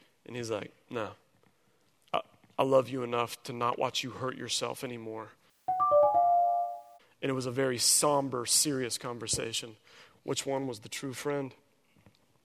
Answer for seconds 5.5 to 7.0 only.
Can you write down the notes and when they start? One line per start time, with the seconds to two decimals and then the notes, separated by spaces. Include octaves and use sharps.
5.68 F#5
5.80 D6
5.91 D5
6.03 G#5
6.14 F5